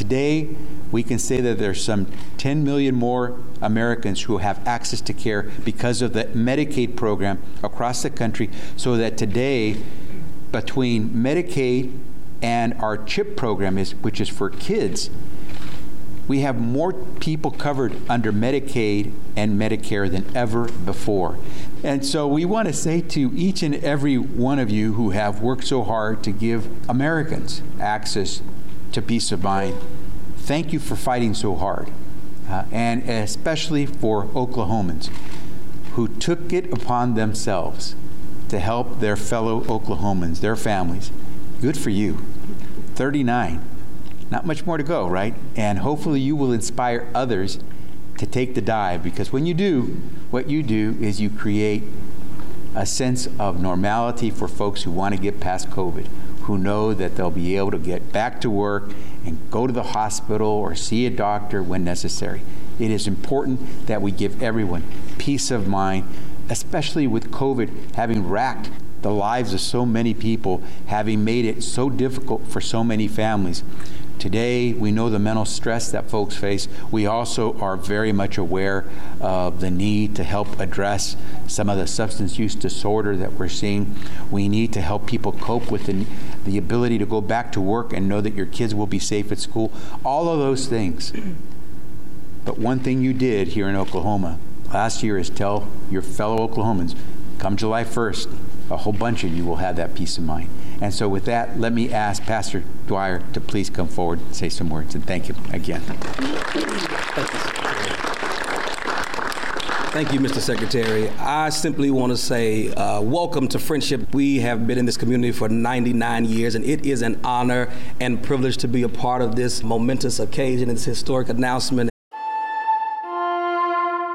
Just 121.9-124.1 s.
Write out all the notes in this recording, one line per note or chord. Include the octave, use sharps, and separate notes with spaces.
A5
F4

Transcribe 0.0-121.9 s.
Today, we can say that there's some 10 million more Americans who have access to care because of the Medicaid program across the country, so that today, between Medicaid and our CHIP program, is, which is for kids, we have more people covered under Medicaid and Medicare than ever before. And so we want to say to each and every one of you who have worked so hard to give Americans access to peace of mind, thank you for fighting so hard. Uh, and especially for Oklahomans who took it upon themselves to help their fellow Oklahomans, their families. Good for you. 39. Not much more to go, right? And hopefully you will inspire others to take the dive because when you do, what you do is you create a sense of normality for folks who want to get past COVID, who know that they'll be able to get back to work and go to the hospital or see a doctor when necessary. It is important that we give everyone peace of mind especially with COVID having racked the lives of so many people, having made it so difficult for so many families. Today, we know the mental stress that folks face. We also are very much aware of the need to help address some of the substance use disorder that we're seeing. We need to help people cope with the, the ability to go back to work and know that your kids will be safe at school. All of those things. But one thing you did here in Oklahoma last year is tell your fellow Oklahomans come July 1st, a whole bunch of you will have that peace of mind. And so, with that, let me ask Pastor Dyer to please come forward and say some words. And thank you again. Thank you, Mr. Secretary. I simply want to say uh, welcome to Friendship. We have been in this community for 99 years, and it is an honor and privilege to be a part of this momentous occasion, this historic announcement.